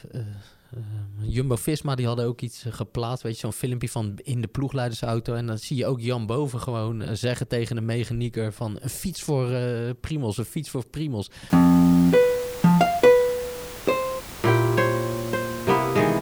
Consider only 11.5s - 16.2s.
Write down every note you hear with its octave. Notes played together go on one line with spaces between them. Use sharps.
F2
B4
F3
F5
B4
C5
A#2 E4 G4 G5
C5 C#5
C5
C3 A#3 B3 E4
D#3 E3 G#3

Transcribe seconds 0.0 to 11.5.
Jumbo-Visma, die hadden ook iets eh, geplaatst. Weet je, zo'n filmpje van in de ploegleidersauto. En dan zie je ook Jan Boven gewoon eh, zeggen tegen de mechanieker van... een fiets voor eh Primos, een fiets voor Primos.